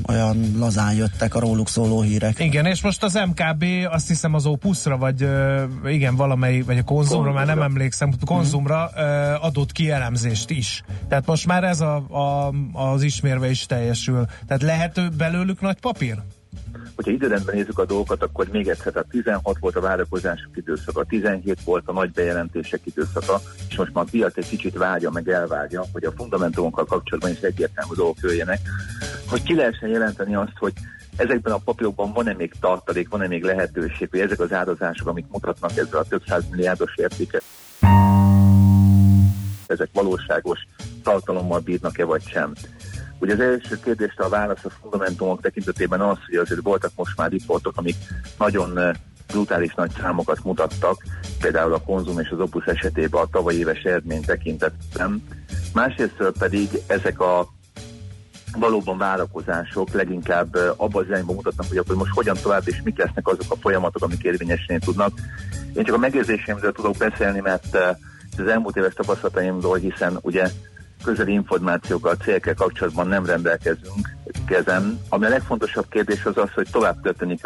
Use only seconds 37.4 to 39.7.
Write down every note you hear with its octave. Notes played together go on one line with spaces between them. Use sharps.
G2 A5 A#5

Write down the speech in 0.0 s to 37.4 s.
olyan lazán jöttek a róluk szóló hírek. Igen, és most az MKB azt hiszem az Opusra, vagy igen, valamely, vagy a konzumra, konzumra. már nem emlékszem, konzumra mm. adott ki elemzést is. Tehát most már ez a, a, az ismérve is teljesül. Tehát lehet belőlük nagy papír? Hogyha időrendben nézzük a dolgokat, akkor még egyszer, tehát 16 volt a várakozások időszaka, 17 volt a nagy bejelentések időszaka, és most már a piac egy kicsit vágya, meg elvágja, hogy a fundamentumokkal kapcsolatban is egyértelmű dolgok jöjjenek, hogy ki lehessen jelenteni azt, hogy ezekben a papírokban van-e még tartalék, van-e még lehetőség, hogy ezek az árazások, amik mutatnak ezzel a több száz milliárdos értéke,